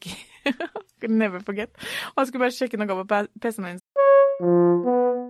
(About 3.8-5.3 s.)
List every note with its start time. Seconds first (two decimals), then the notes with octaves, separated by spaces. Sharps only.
3.97 C#5
4.41 F3
4.84 B3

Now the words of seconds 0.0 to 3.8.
gikk Never forget. Og jeg skulle bare sjekke noe på PC-en min,